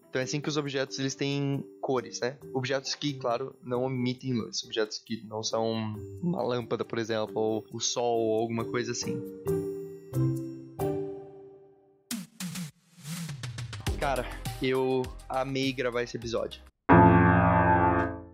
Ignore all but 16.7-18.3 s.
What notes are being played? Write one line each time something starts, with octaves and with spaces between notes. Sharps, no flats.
A1 F2 F3